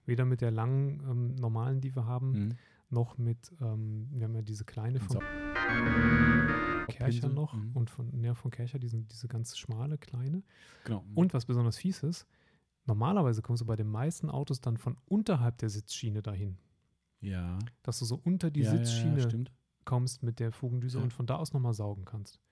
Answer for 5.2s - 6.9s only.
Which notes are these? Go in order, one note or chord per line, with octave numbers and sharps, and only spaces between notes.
D4
F4 B4 D#5 G5 A#5 C6
A#2 C#4 C#6
D2 A#2 D#3 B3 C#5
D4 D#4 F4